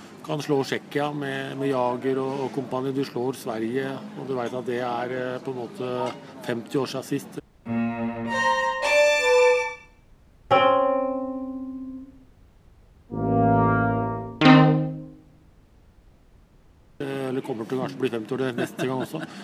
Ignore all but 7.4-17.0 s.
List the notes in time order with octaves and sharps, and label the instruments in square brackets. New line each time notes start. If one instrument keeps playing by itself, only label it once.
[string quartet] A#2
C5 A#5
[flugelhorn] D5 [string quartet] A5 D6
[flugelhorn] B4
[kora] C4 C#4
[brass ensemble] A1 A#3
[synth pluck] D#3 C4